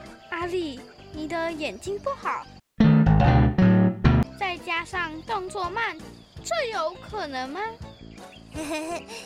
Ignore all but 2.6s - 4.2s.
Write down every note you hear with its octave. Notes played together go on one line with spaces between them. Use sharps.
D#3 A3
G#1
C#2 B2 D3
A2 F#3
D2 B2 D3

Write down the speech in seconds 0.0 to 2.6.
阿力，你的眼睛不好，